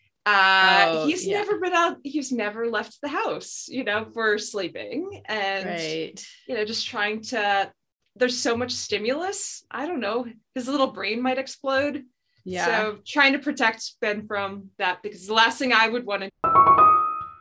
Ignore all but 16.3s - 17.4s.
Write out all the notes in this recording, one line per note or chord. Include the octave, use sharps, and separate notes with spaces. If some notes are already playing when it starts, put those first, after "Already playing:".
E6
C#6
C#6
D#6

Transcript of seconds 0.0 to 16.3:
uh oh, he's yeah. never been out he's never left the house you know for sleeping and right. you know just trying to there's so much stimulus. I don't know. His little brain might explode. Yeah. So trying to protect Ben from that because the last thing I would want to